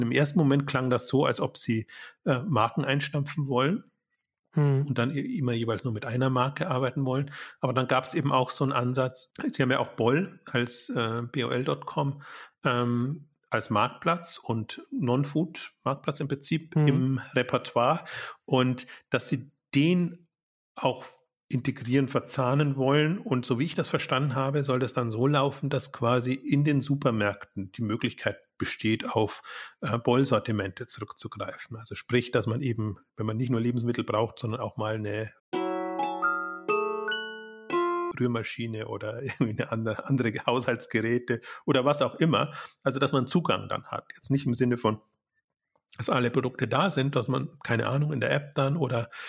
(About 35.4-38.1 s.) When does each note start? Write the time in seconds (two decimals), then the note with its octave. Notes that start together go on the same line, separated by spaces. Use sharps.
35.53 F#3 E4 E5
35.99 E5 G#5 A5
36.22 D#6 F6
36.68 A3 G#4 D#6 E7
37.08 F#6 F#7
37.70 F4 E5